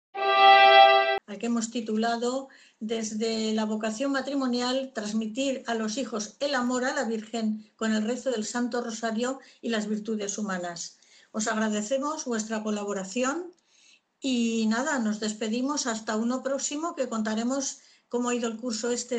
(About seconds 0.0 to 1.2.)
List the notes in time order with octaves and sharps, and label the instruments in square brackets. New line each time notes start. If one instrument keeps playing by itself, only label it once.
[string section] G4 E5